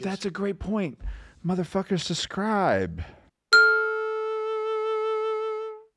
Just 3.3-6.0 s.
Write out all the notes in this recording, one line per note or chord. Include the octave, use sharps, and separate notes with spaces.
A4 F6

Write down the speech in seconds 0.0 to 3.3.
that's a great point, motherfuckers. Subscribe